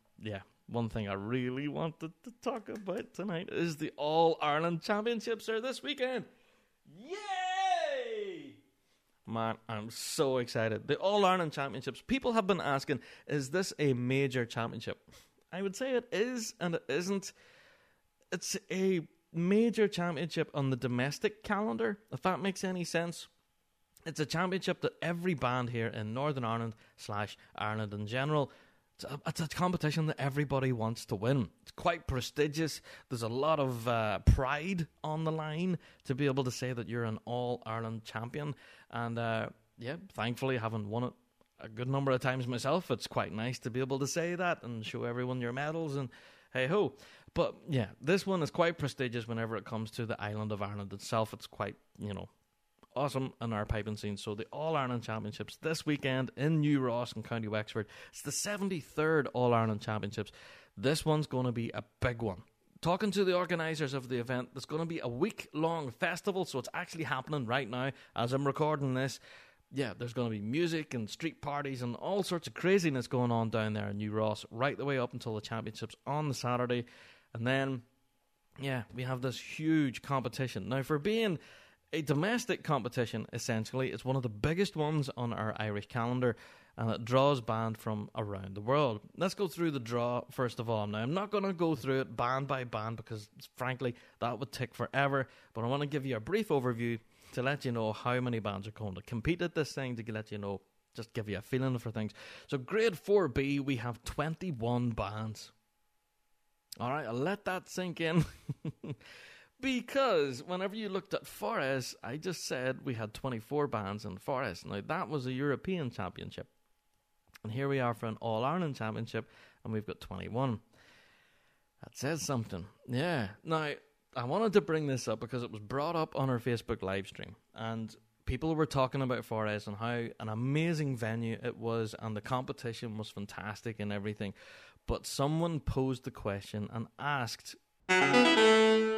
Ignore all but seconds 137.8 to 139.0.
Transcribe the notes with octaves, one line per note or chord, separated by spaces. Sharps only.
F#3
C#3
B3
E4
A3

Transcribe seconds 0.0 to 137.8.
yeah, one thing I really wanted to talk about tonight is the All Ireland Championships are this weekend. Yay! Man, I'm so excited. The All Ireland Championships. People have been asking, is this a major championship? I would say it is and it isn't. It's a major championship on the domestic calendar, if that makes any sense. It's a championship that every band here in Northern Ireland slash Ireland in general, it's a, it's a competition that everybody wants to win. It's quite prestigious. There's a lot of uh, pride on the line to be able to say that you're an All Ireland champion. And uh, yeah, thankfully, having won it a good number of times myself, it's quite nice to be able to say that and show everyone your medals and hey ho. But yeah, this one is quite prestigious whenever it comes to the island of Ireland itself. It's quite, you know, awesome in our piping scene. So the All Ireland Championships this weekend in New Ross in County Wexford. It's the 73rd All Ireland Championships. This one's going to be a big one. Talking to the organisers of the event, there's going to be a week long festival, so it's actually happening right now as I'm recording this. Yeah, there's going to be music and street parties and all sorts of craziness going on down there in New Ross, right the way up until the championships on the Saturday. And then yeah, we have this huge competition. Now, for being a domestic competition, essentially, it's one of the biggest ones on our Irish calendar, and it draws band from around the world. Let's go through the draw first of all. Now, I'm not going to go through it band by band because, frankly, that would take forever, but I want to give you a brief overview to let you know how many bands are going to compete at this thing, to let you know, just give you a feeling for things. So, grade 4B, we have 21 bands. All right, I'll let that sink in. because whenever you looked at Forres, I just said we had 24 bands in Forres. Now, that was a European championship. And here we are for an All Ireland championship, and we've got 21. That says something. Yeah. Now, I wanted to bring this up because it was brought up on our Facebook live stream. And people were talking about Forres and how an amazing venue it was, and the competition was fantastic and everything. But someone posed the question and asked,